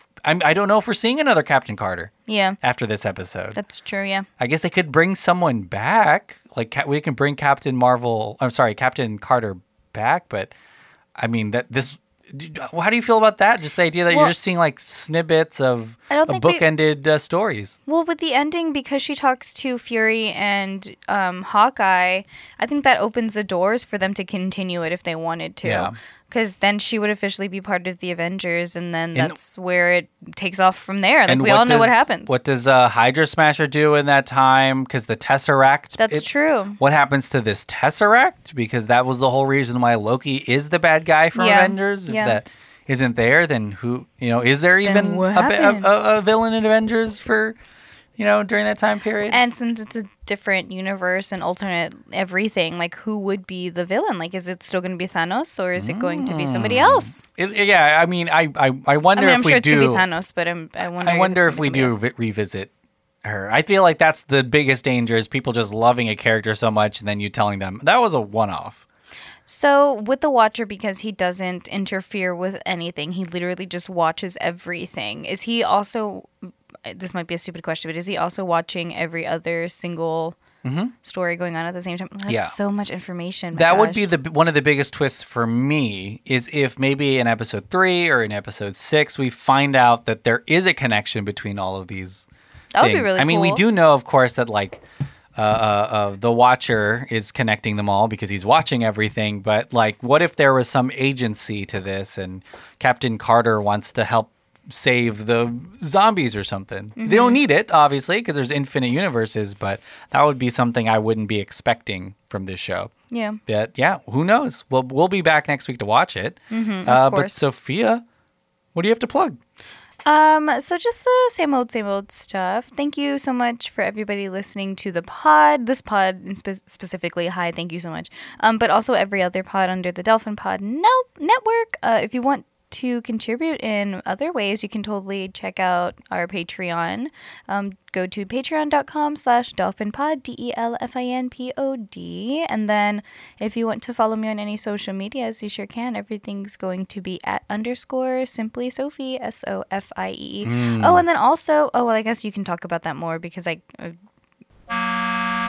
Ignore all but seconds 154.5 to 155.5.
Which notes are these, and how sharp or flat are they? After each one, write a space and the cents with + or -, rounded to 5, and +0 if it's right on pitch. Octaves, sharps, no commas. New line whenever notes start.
F#3 -15 A#3 +0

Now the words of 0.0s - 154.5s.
I'm, I don't know if we're seeing another Captain Carter Yeah, after this episode. that's true. Yeah. I guess they could bring someone back. Like we can bring Captain Marvel. I'm sorry, Captain Carter back. But I mean that this. How do you feel about that? Just the idea that Well- you're just seeing like snippets of a think we- uh, stories. Well, with the ending, because she talks to Fury and um, Hawkeye, I think that opens the doors for them to continue it if they wanted to. Yeah. Because then she would officially be part of the Avengers, and then And- that's where it takes off from there. Like and we all know what happens. What does uh, Hydra Smasher do in that time? Because the Tesseract. That's it- true. What happens to this Tesseract? Because that was the whole reason why Loki is the bad guy for Yeah. Avengers. If Yeah. that isn't there, then who? You know, is there even a, a, a, a villain in Avengers for? You know, during that time period. And since it's a different universe and alternate everything, like who would be the villain? Like, is it still going to be Thanos, or is it going to be somebody hmm. else? It- yeah, I mean, I I, I I wonder mean, if I'm we sure do. be Thanos, but I'm, I wonder. I wonder it's if we do revisit her. I feel like that's the biggest danger is people just loving a character so much and then you telling them that was a one-off. So with the Watcher, because he doesn't interfere with anything, he literally just watches everything. Is he also? This might be a stupid question, but is he also watching every other single story going on at the same time? That's Mm-hmm. Yeah. so much information. that would be the one of the biggest twists for me is if maybe in episode 3 or in episode 6 we find out that there is a connection between all of these That would be really I mean, we do know of course that like uh, uh, uh, the watcher is connecting them all because he's watching everything. But like, what if there was some agency to this, and Captain Carter wants to help save the zombies or something? They Mm-hmm. don't need it, obviously, because there's infinite universes. But that would be something I wouldn't be expecting from this show. Yeah. But yeah, who knows? We'll we'll be back next week to watch it. Mm-hmm, uh, but. Sophia, what do you have to plug? Um, so just the same old, same old stuff. Thank you so much for everybody listening to the pod. This pod in spe- specifically, hi, thank you so much. Um, but also every other pod under the Dolphin Pod no- network. Uh, if you want to contribute in other ways, you can totally check out our Patreon. Um, go to patreon.com slash dolphinpod, E D-E-L-F-I-N-P-O-D. And then if you want to follow me on any social medias, you sure can. Everything's going to be at underscore simply Sophie, S-O-F-I-E. Oh, and then also, oh, well, I guess you can talk about that more because I, I,